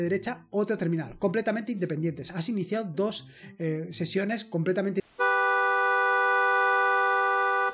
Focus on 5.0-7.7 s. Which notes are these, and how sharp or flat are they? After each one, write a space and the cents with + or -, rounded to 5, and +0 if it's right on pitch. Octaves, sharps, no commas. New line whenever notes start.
G4 +0 B4 +0